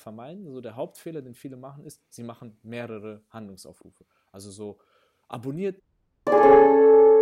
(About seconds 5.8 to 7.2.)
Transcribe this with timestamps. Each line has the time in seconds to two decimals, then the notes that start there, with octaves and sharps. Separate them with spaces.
6.27 D5
6.32 G#4
6.37 A4
6.43 C#4